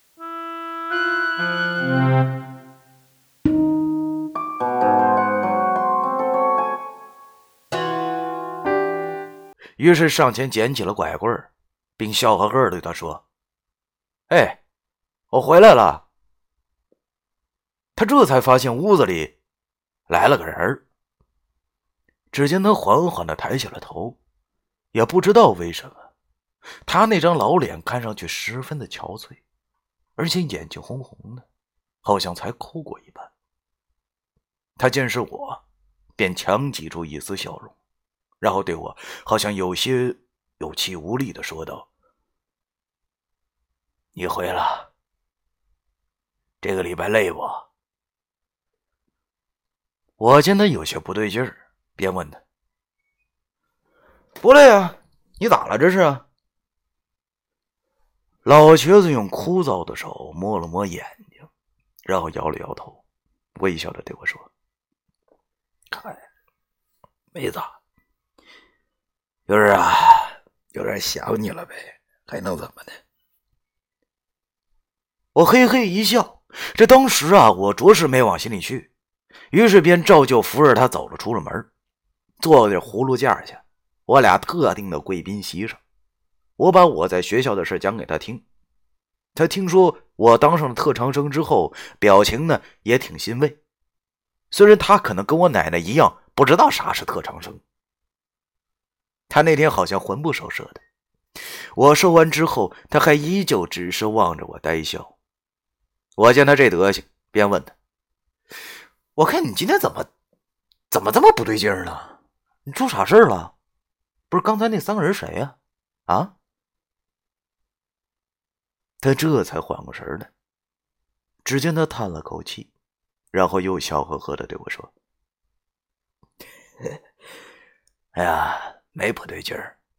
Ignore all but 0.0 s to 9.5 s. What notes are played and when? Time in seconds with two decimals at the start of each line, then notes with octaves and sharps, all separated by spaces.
0.20 E4
0.90 F4 F#6
1.38 F3
1.80 C3 C4
3.46 D#4
4.35 D6
4.60 B2
4.81 G#2
4.99 C5
5.17 F#5
5.43 F#3
5.76 C6
6.03 C4
6.19 A4
6.34 C#5
6.58 G#5
7.72 E3 F4 F#4
8.65 D4 G4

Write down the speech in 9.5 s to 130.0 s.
于是上前捡起了拐棍。并笑呵呵的对他说：“哎，我回来了。”他这才发现屋子里来了个人只见他缓缓的抬起了头，也不知道为什么，他那张老脸看上去十分的憔悴，而且眼睛红红的，好像才哭过一般。他见是我，便强挤出一丝笑容，然后对我好像有些有气无力的说道。你回了，这个礼拜累不？我见他有些不对劲儿，便问他：“不累啊？你咋了？这是？”老瘸子用枯燥的手摸了摸眼睛，然后摇了摇头，微笑着对我说：“看，妹子，就是啊，有点想你了呗，还能怎么的？”我嘿嘿一笑，这当时啊，我着实没往心里去，于是便照旧扶着他走了出了门，坐在葫芦架下，我俩特定的贵宾席上，我把我在学校的事讲给他听。他听说我当上了特长生之后，表情呢也挺欣慰。虽然他可能跟我奶奶一样不知道啥是特长生，他那天好像魂不守舍的。我说完之后，他还依旧只是望着我呆笑。我见他这德行，便问他：“我看你今天怎么，怎么这么不对劲呢？你出啥事了？不是刚才那三个人谁呀？啊？”他这才缓过神来。只见他叹了口气，然后又笑呵呵的对我说：“哎呀，没不对劲儿